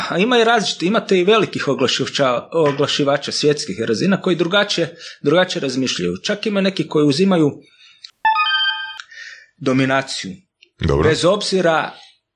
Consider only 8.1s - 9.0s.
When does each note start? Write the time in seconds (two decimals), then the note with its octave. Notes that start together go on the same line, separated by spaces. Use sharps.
8.25 A5
8.35 D#6
8.46 G6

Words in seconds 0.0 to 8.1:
ima i različite, imate i velikih oglašivača, oglašivača svjetskih razina koji drugačije, drugačije razmišljaju. Čak ima neki koji uzimaju